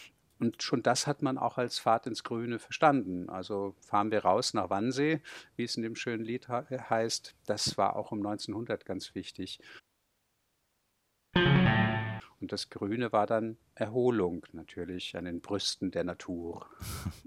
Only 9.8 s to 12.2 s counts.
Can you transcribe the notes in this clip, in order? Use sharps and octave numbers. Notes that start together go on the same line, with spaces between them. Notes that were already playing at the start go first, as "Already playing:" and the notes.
F3
C#3
F#3
A2